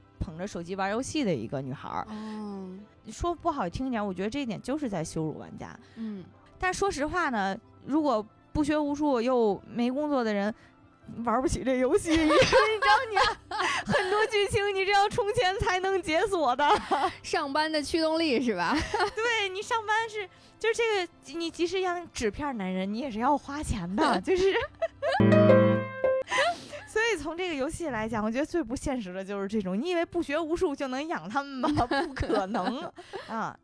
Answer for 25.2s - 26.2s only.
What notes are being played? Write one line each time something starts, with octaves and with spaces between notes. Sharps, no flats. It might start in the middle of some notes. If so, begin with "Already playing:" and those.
Already playing: A2 G3
D#5
C5
C5